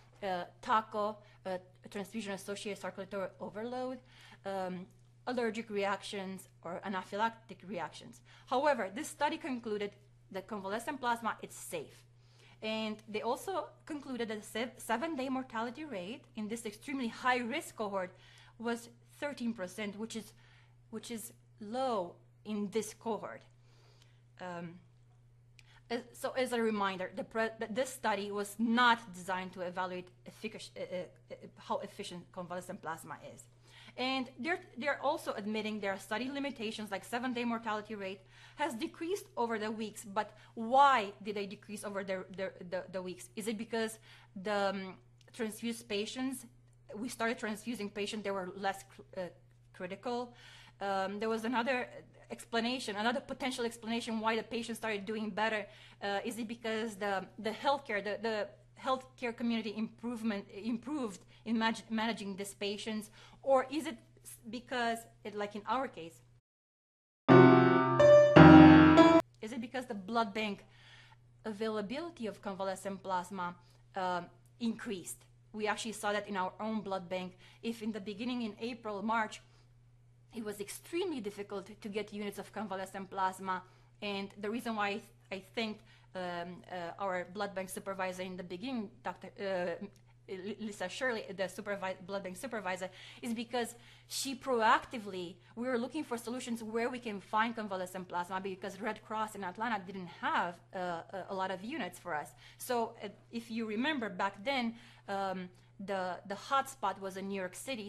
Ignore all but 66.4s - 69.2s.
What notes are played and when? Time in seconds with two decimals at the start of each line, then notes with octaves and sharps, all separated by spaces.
67.29 C3 F3 F#4
68.00 D5
68.36 F2 D#3
68.97 E4